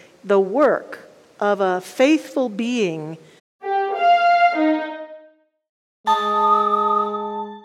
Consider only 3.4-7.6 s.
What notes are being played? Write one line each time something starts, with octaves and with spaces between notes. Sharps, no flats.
G4
F5
D#4
G#3 A5 D#6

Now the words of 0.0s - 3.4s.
the work of a faithful being